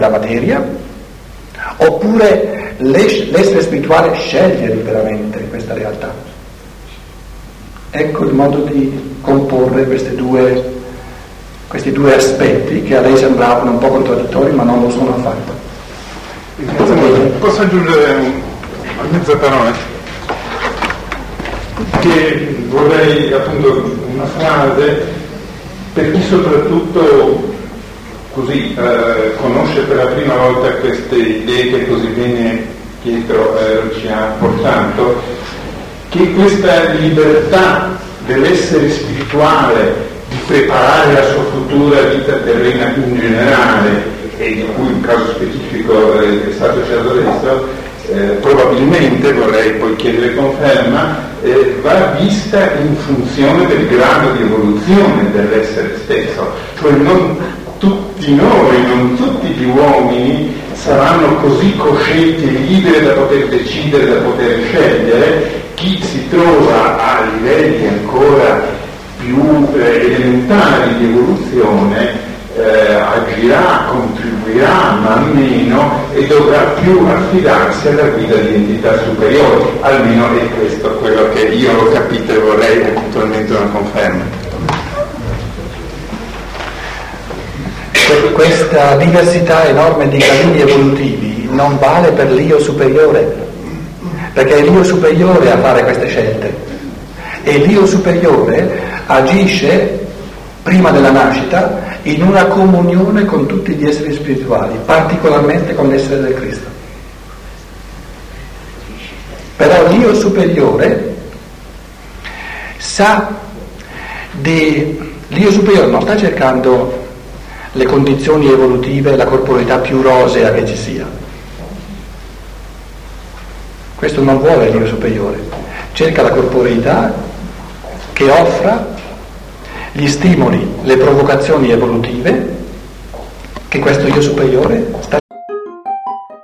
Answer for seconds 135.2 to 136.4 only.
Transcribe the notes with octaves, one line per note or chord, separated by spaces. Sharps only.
F5
G#4
F4
G5
B5
D#5